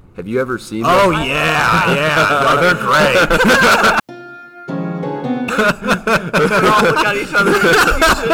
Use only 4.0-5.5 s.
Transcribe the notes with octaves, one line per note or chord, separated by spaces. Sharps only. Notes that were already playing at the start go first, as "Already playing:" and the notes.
F4
D#3 F3 G#3 C#4 E4
D3 F#4 G#4 B4 C#5
B3 C4